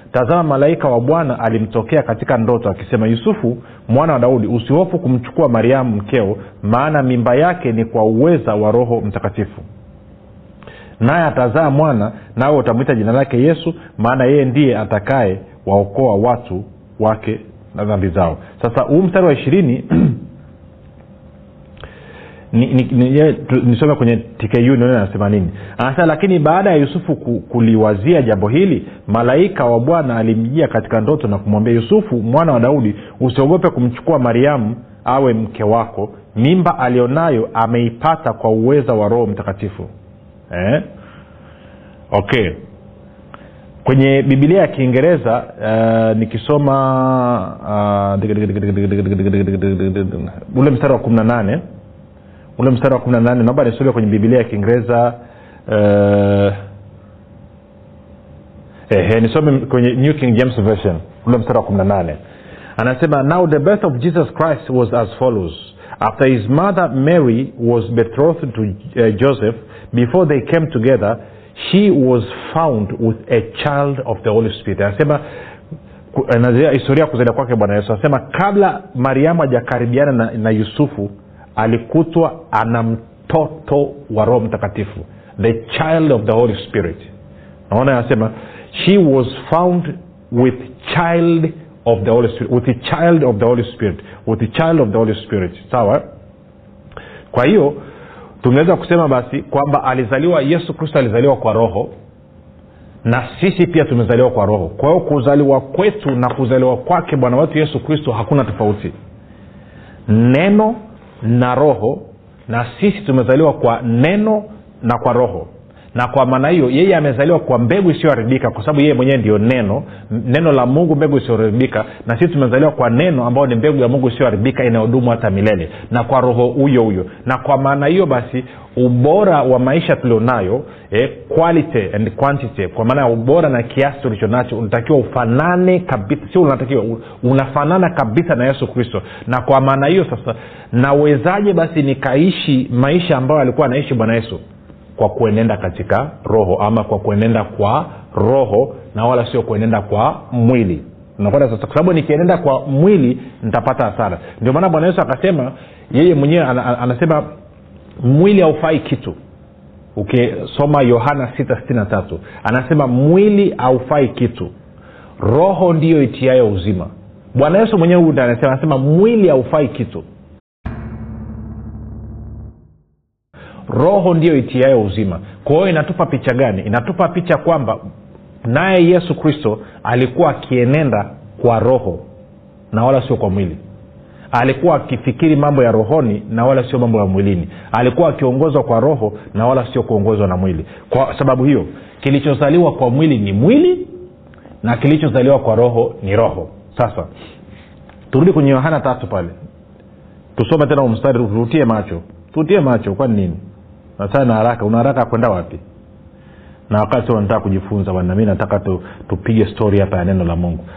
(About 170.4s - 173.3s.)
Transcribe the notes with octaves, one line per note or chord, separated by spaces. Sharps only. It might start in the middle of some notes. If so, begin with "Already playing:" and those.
G#1 C#2 A#2 A3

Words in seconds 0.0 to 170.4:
tazama malaika wa bwana alimtokea katika ndoto akisema yusufu mwana wa daudi usihofu kumchukua mariamu mkeo maana mimba yake ni kwa uweza wa roho mtakatifu naye atazaa mwana nawe utamwita jina lake yesu maana yeye ndiye atakaye waokoa watu wake na dhambi zao. Sasa huu mstari wa ishirini nisome ni, ni, ni kwenye tku anasema nini. Anasema lakini baada ya yusufu kuliwazia jambo hili malaika wa bwana alimjia katika ndoto na kumwambia yusufu mwana wa daudi usiogope kumchukua mariamu awe mke wako. Mimba alionayo ameipata kwa uweza wa roho mtakatifu eh? okay kwenye bibilia ya kiingereza uh, nikisoma uh, ule mstari wa kumi na nane ule mstari wa kumi na nane naomba nisome kwenye bibilia ya kiingereza uh, eh, nisome kwenye new king james version ule mstari wa kumi na nane anasema now the birth of jesus christ was as follows after his mother mary was betrothed to uh, joseph before they came together she was found with a child of the holy spirit. Anasema nazia historia ya kuzaliwa kwake bwana yesu. Anasema kabla mariamu hajakaribiana na, na yusufu alikutwa ana mtoto wa roho mtakatifu the child of the holy spirit. Naona anasema she was found with child of the holy spirit with the child of the holy spirit with the child of the holy spirit. Sawa? Kwa hiyo tungeweza kusema basi kwamba alizaliwa yesu kristo alizaliwa kwa roho na sisi pia tumezaliwa kwa roho. Kwa hiyo kuzaliwa kwetu na kuzaliwa kwake bwana wetu yesu kristo hakuna tofauti. Neno na roho na sisi tumezaliwa kwa neno na kwa roho na kwa maana hiyo yeye amezaliwa kwa mbegu isiyoharibika kwa sababu yeye mwenyewe ndio neno neno la mungu mbegu isiyoharibika. Na sisi tumezaliwa kwa neno ambayo ni mbegu ya mungu isiyoharibika inayodumu hata milele. Na kwa roho huyo huyo. Na kwa maana hiyo basi ubora wa maisha tulionayo eh, quality and quantity kwa maana ya ubora na kiasi tulicho nacho unatakiwa ufanane kabisa. Sio unatakiwa unafanana kabisa na yesu kristo. Na kwa maana hiyo sasa nawezaje basi nikaishi maisha ambayo alikuwa anaishi bwana yesu kwa kuenenda katika roho ama kwa kuenenda kwa roho na wala sio kuenenda kwa mwili. Unakwenda sasa kwa sababu nikienenda kwa mwili nitapata hasara. Ndio maana bwana yesu akasema yeye mwenyewe anasema mwili haufai kitu. Ukisoma yohana 663 anasema mwili haufai kitu. Roho ndiyo itiayo uzima. Bwana yesu mwenyewe anasema anasema mwili haufai kitu.